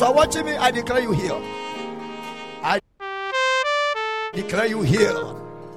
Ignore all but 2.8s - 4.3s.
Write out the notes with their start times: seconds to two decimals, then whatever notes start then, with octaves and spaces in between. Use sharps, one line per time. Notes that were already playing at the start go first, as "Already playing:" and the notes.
3.01 G4
3.32 C5
3.63 D5
3.95 A4